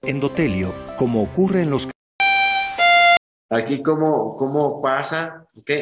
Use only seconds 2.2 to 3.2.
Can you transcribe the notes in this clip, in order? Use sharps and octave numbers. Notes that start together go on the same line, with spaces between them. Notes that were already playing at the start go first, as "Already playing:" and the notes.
Already playing: G5
F5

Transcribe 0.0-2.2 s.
Endotelio, como ocurre en los...